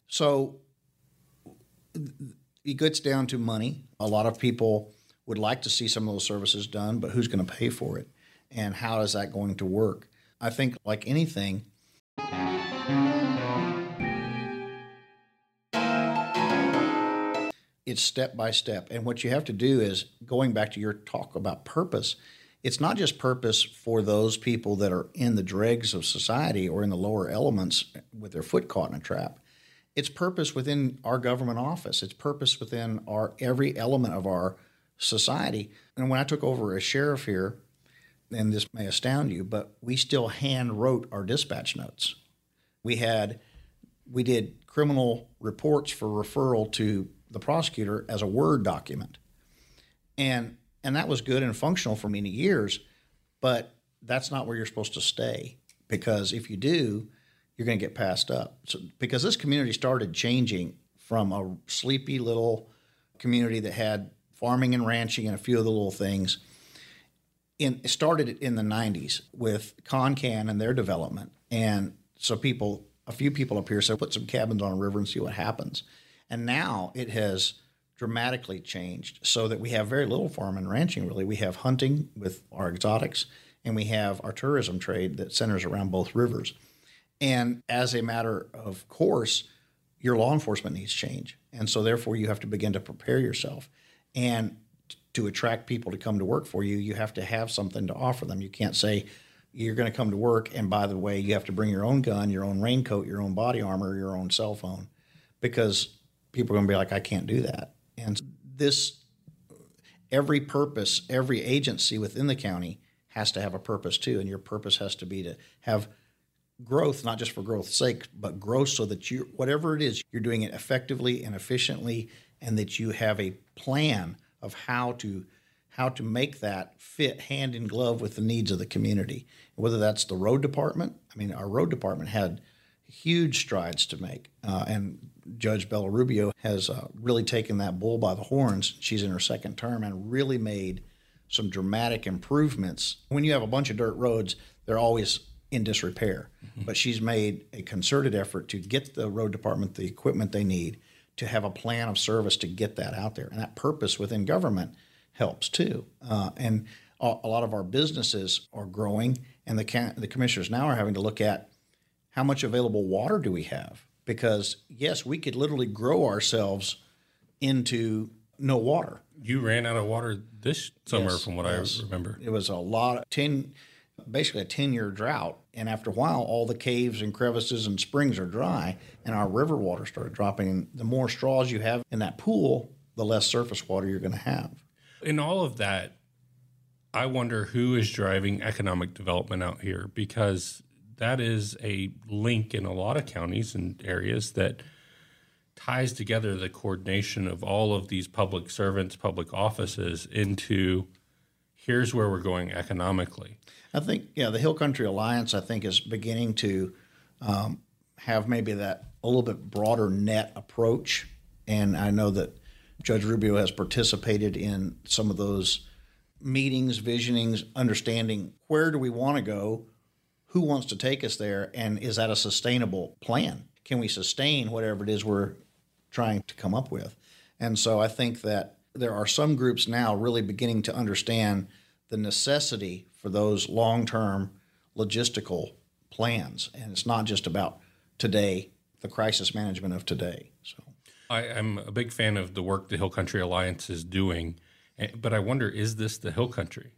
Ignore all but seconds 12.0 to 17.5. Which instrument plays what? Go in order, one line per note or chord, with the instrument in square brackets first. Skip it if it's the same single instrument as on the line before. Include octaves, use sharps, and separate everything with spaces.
[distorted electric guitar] G#4
F#2
F#3
A5
C4
C#3
D4
C4
B2
F3
[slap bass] B2 A3 B3 [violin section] G4 G#5 [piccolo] G5 [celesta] A#6 D7
[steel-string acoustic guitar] G#2 D#3 A#3 E4 C5 G#5
A5
A2 D#3 E3 F#3 G#5 A#5
G2 D#3 F3 B3 C#4
G#3 C4 D4 D#4
E5